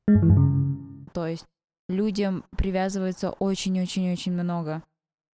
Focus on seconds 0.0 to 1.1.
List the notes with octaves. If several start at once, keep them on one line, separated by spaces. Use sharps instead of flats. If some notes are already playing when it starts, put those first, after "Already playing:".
G#3
G2
E3
G2
C#3